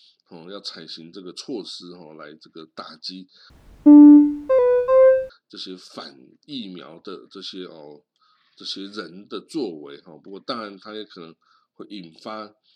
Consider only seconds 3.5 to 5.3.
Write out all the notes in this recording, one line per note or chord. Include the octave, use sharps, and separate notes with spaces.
D4
C5
B4
C5